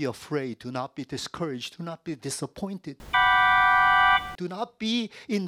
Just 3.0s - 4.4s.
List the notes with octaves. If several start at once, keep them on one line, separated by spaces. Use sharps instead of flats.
F#5 G5 B5 D6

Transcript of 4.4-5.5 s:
do not be in